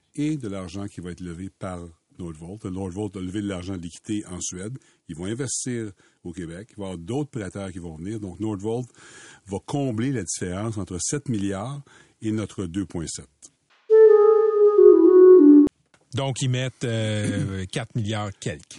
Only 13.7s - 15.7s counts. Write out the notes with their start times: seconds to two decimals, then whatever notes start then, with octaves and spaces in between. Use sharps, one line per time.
13.90 A4
14.08 G#4
14.64 G#4
14.78 F#4
14.92 E4
15.05 F#4
15.39 D4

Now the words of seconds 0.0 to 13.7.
et de l'argent qui va être levé par Nordvolt. Nordvolt a levé de l'argent liquidé en Suède. Ils vont investir au Québec. Il va y avoir d'autres prêteurs qui vont venir. Donc, Nordvolt va combler la différence entre 7 milliards et notre 2,7.